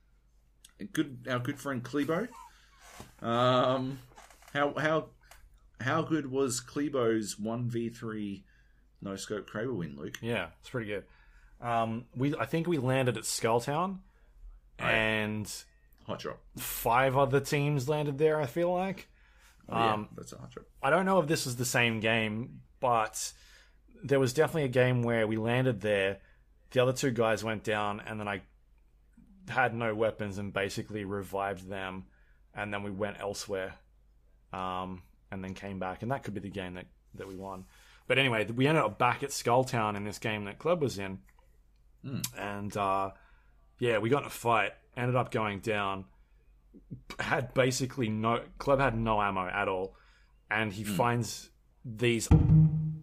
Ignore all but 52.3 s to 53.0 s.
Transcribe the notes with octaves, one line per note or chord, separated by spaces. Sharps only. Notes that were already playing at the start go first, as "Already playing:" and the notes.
D#3
C#3
D#3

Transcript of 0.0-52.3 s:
good our good friend Klebo. Um how how how good was Klebo's 1v3 no scope Kraber win, Luke? Yeah, it's pretty good. Um, we I think we landed at Skulltown, and Hot drop. five other teams landed there. I feel like. Oh, yeah, Um, that's a hot drop. I don't know if this is the same game, but there was definitely a game where we landed there. The other two guys went down, and then I had no weapons and basically revived them, and then we went elsewhere, um, and then came back, and that could be the game that, that we won. But anyway, we ended up back at Skulltown in this game that Club was in, and uh, yeah, we got in a fight, ended up going down, had basically no Club had no ammo at all, and he finds these